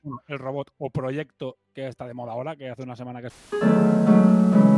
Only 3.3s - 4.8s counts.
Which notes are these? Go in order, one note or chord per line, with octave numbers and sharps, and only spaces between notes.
G#4
E2 D#3 F#3 A3 A4
G#2 F#3 A3
C#3 E3 G#3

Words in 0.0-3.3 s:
o- el robot o proyecto que está de moda ahora, que hace una semana que